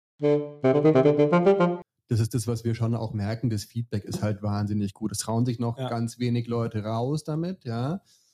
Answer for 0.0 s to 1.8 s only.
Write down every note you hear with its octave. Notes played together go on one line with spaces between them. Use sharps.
D3
C3
D3
D#3
C3
D3
D3
F3
G3
F3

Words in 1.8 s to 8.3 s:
das ist das, was wir schon auch merken. Das Feedback ist halt wahnsinnig gut. Es trauen sich noch Ja. ganz wenig Leute raus damit, ja,